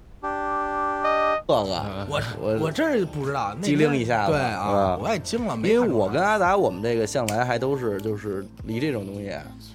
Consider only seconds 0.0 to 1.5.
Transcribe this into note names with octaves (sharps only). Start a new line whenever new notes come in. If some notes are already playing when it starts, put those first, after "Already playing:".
D4 G4
D#5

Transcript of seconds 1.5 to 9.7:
我我我真是不知道，那机灵一下子对啊，我也惊了，没因为我跟阿达，我们这个向来还都是就是离这种东西远